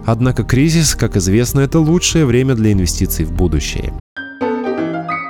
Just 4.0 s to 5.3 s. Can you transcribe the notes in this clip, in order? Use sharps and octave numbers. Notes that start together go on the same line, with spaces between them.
G6
B3 A4
G4 D#5 G5
E3
F5
D#6 B6 C#7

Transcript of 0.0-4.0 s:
Однако кризис, как известно, это лучшее время для инвестиций в будущее.